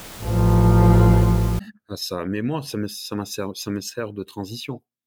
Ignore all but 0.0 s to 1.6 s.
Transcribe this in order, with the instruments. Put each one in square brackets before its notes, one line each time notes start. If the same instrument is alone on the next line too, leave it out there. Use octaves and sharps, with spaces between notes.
[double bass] A1 F3